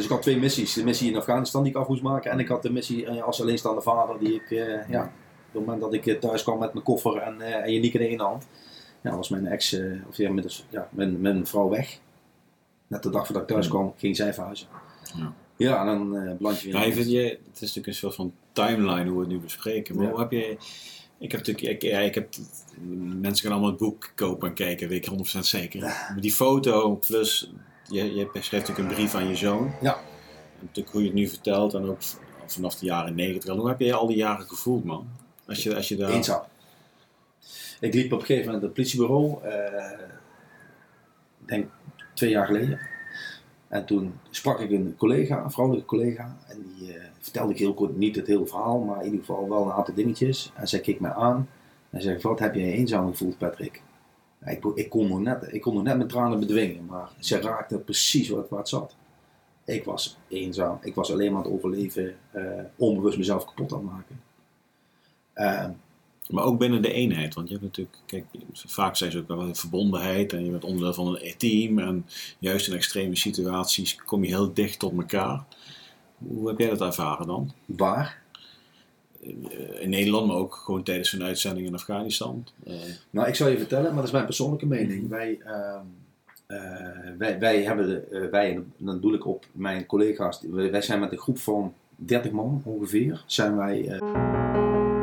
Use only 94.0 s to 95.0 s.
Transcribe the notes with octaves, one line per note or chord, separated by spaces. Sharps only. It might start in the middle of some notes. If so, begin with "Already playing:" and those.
Already playing: G#3
B1
B1
G#3
G#3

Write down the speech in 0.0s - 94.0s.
Dus ik had twee missies. De missie in Afghanistan die ik af moest maken. En ik had de missie als alleenstaande vader die ik, ja, op het moment dat ik thuis kwam met mijn koffer en, eh en in één hand. Ja, was mijn ex, of ja, ja, mijn, mijn vrouw weg. Net de dag voordat ik thuis kwam, ging zij verhuizen. Ja. Ja, en dan eh beland je je, het is natuurlijk een soort van timeline hoe we het nu bespreken. Maar Ja. hoe heb je... Ik heb natuurlijk... Ik, ja, ik heb, mensen kunnen allemaal het boek kopen en kijken, weet ik 100% zeker. Maar die foto plus... Je, je schrijft natuurlijk een brief aan je zoon. Ja. En natuurlijk hoe je het nu vertelt en ook vanaf de jaren 90. Hoe heb je al die jaren gevoeld, man? Als je, als je daar... Eenzaam. Ik liep op een gegeven moment het politiebureau, eh, denk twee jaar geleden. En toen sprak ik een collega, een vrouwelijke collega, en die eh, vertelde ik heel kort, niet het hele verhaal, maar in ieder geval wel een aantal dingetjes. En zij keek mij aan en zei, wat heb je eenzaam gevoeld, Patrick? Ik, ik, kon nog net, ik kon nog net mijn tranen bedwingen, maar ze raakte precies wat, waar het zat. Ik was eenzaam, ik was alleen maar aan het overleven, eh, onbewust mezelf kapot aan het maken. Eh, Maar ook binnen de eenheid. Want je hebt natuurlijk, kijk, vaak zijn ze ook wel een verbondenheid en je bent onderdeel van een team. En juist in extreme situaties kom je heel dicht tot elkaar. Hoe heb jij dat ervaren dan? waar? Eh, In Nederland, maar ook gewoon tijdens een uitzending in Afghanistan. Eh, Nou, ik zal je vertellen, maar dat is mijn persoonlijke mening. Wij, ehm, eh, wij, wij hebben, de, wij, en dan doe ik op mijn collega's, wij, zijn met een groep van 30 man ongeveer, zijn wij